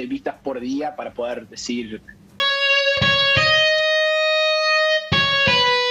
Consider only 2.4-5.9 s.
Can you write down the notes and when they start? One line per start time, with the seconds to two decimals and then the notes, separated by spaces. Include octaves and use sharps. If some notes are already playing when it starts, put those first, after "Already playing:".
Already playing: C#5
3.02 C#5
3.37 D#5
5.13 C#5
5.48 B4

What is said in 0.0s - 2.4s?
de vistas por día para poder decir